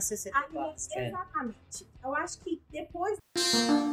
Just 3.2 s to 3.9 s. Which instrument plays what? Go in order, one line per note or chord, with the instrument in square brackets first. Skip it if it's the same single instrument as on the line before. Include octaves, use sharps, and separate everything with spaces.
[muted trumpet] C4 [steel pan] F4
[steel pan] A#3
D4